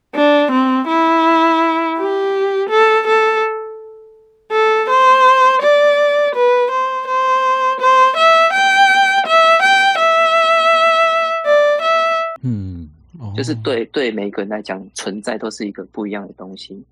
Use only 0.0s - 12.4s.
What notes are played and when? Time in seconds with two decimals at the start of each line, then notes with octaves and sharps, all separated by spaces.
0.15 D4
0.51 C4
0.87 E4
1.98 G4
2.70 A4
3.07 A4
4.52 A4
4.90 C5
5.62 D5
6.35 B4
6.71 C5
7.07 C5
7.80 C5
8.17 E5
8.53 G5
9.27 E5
9.63 G5
9.99 E5
11.46 D5
11.82 E5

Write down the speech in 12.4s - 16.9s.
嗯，就是对对每个人来讲，存在都是一个不一样的东西。